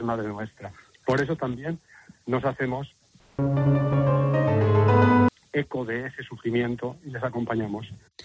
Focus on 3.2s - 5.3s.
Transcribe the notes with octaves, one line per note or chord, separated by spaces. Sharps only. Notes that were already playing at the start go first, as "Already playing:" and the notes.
C#3
D4 D5
C#3
D4 D5
C#3 C#4 C#5
C4 C5
D#4 D#5
G#2 A3 A4
G#3 G#4
A3 A4
B3 B4
G2 B3 B4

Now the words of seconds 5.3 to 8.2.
eco de ese sufrimiento y les acompañamos.